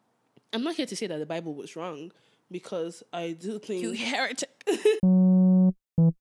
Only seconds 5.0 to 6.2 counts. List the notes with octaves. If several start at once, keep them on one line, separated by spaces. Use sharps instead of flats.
F#3
E3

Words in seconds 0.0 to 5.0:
I'm not here to say that the Bible was wrong because I do think you heretic.